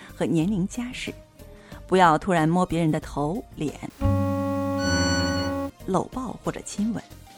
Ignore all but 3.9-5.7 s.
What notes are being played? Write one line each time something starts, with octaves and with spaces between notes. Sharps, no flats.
G2 G#3 C#4
F2 F#6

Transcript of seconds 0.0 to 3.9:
和年龄、家世。不要突然摸别人的头、脸、